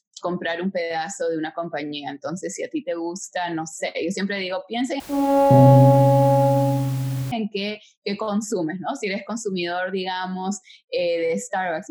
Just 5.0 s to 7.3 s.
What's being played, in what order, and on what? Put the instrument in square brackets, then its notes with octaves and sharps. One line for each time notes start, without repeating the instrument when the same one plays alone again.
[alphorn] C#4
[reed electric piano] C3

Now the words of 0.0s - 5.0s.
comprar un pedazo de una compañía. Entonces, si a ti te gusta, no sé, yo siempre digo, piensen